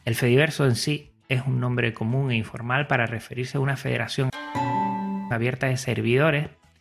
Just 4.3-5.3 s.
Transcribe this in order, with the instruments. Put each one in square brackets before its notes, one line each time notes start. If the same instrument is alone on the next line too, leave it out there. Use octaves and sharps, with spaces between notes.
[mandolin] C4 D4
[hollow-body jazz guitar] B2 C#4 [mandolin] A5 B5
[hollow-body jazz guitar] G3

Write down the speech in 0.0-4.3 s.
El Fediverso en sí es un nombre común e informal para referirse a una federación